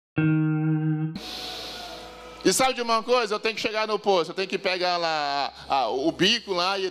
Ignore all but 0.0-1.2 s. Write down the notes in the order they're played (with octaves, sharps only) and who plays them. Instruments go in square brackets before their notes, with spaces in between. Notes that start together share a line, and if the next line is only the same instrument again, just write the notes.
[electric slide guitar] D#3